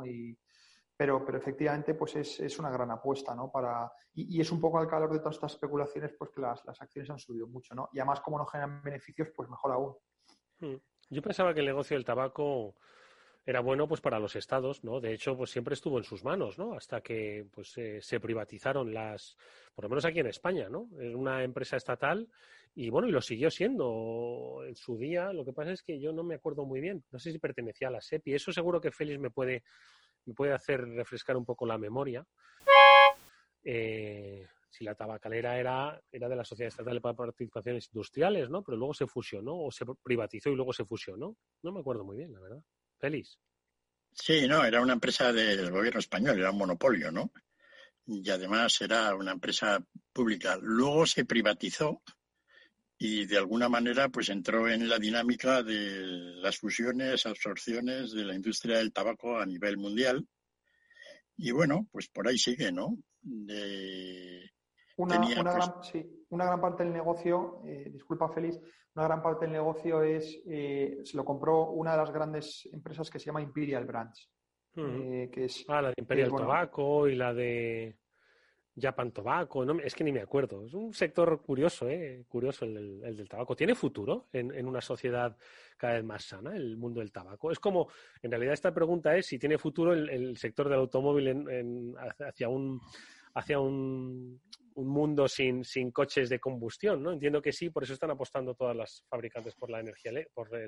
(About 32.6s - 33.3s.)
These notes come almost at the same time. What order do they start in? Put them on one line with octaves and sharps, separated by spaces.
C#5 C6 G#5